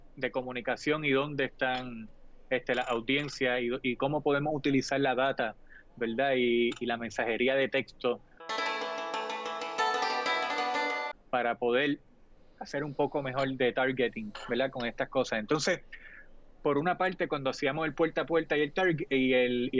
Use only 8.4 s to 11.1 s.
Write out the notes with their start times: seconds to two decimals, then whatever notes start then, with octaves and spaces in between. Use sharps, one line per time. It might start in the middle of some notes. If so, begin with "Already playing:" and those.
Already playing: E3
8.49 A3
8.58 E4
8.66 A3
8.81 E3
8.98 E3
9.14 A3
9.30 A3
9.46 E3
9.61 E3
9.78 B3 A4
9.94 B3
10.02 G4
10.10 B2
10.26 B2 E4
10.42 B3
10.50 D4
10.58 B3
10.74 B2 D4
10.90 B2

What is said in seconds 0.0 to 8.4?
de comunicación y dónde están este, la audiencia y, cómo podemos utilizar la data ¿verdad? Y, y, la mensajería de texto